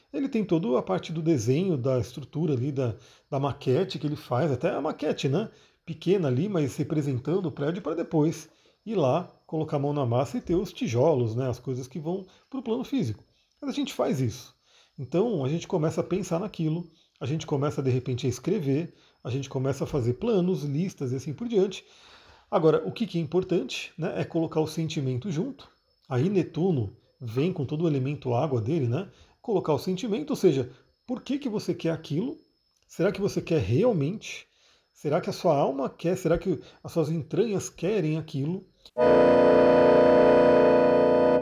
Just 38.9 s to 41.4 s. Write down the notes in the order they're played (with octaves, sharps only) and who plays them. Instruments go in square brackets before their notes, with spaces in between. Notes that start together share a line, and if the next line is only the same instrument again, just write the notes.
[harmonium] F2 D3 A#3 B4 D#5 A5